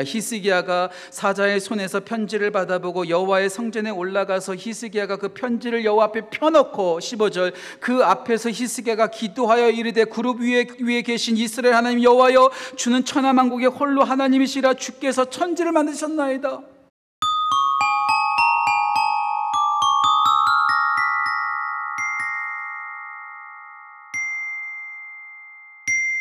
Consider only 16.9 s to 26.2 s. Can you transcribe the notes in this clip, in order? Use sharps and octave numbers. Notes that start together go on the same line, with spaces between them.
D#6
C#6
G#5
A5
A#5
G#5
A5
D6
C#6
D#6
E6
F6
A#6
B6
A#6
C7
A#6
C7
C7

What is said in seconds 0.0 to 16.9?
히스기야가 사자의 손에서 편지를 받아보고 여호와의 성전에 올라가서 히스기야가 그 편지를 여호와 앞에 펴놓고 15절 그 앞에서 히스기야가 기도하여 이르되 그룹 위에 위에 계신 이스라엘 하나님 여호와여 주는 천하 만국의 홀로 하나님이시라 주께서 천지를 만드셨나이다.